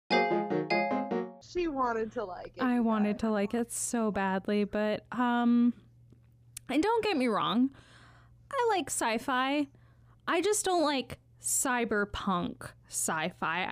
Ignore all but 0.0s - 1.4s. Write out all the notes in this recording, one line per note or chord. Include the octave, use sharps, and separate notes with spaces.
F#3 A#3 G#4 C5 F5 G#5
F3 G#3
D#3 F#3
F3 G#3 C#5 F5 G#5
G#3 C4
F#3 A#3